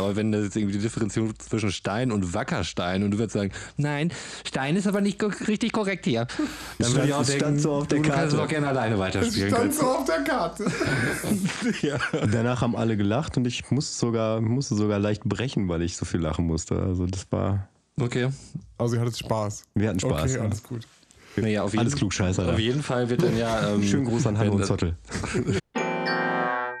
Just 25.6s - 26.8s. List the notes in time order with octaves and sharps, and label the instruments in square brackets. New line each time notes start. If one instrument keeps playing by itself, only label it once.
[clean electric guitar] E3 F#3 A#3 [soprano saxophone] C4 [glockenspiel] A5 D7
[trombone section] B2 [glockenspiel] G6 A6 A#6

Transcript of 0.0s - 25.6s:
Aber aber wenn das jetzt irgendwie die Differenzierung zwischen Stein und Wackerstein und du würdest sagen, nein, Stein ist aber nicht richtig korrekt hier. Dann würde ich auch denken, so auf der du Karte. kannst es auch gerne alleine weiterspielen. Stand so auf der Karte. ja. Danach haben alle gelacht und ich musste sogar, musste sogar leicht brechen, weil ich so viel lachen musste. Also das war... Okay. Also ihr hattet Spaß. Wir hatten Spaß. Okay, ja. alles gut. Naja, auf jeden, Alles Klugscheißer. Auf jeden Fall wird dann ja. Ähm, Schönen Gruß an Hanno und Zottel.